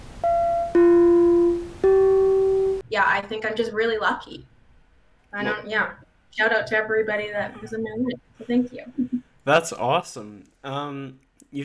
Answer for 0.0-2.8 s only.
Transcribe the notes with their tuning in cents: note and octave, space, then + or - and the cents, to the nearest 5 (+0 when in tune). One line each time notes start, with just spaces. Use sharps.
F5 -40
F4 -20
G4 -30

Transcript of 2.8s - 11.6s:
yeah i think i'm just really lucky. I don't yeah. Shout out to everybody that was in my so thank you. That's awesome. Um you